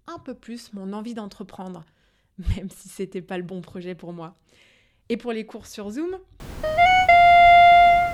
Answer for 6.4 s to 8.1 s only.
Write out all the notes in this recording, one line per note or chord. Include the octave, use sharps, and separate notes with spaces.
D#5
F5
F#5
F5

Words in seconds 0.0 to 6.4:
un peu plus mon envie d'entreprendre, même si c'était pas le bon projet pour moi. Et pour les cours sur Zoom,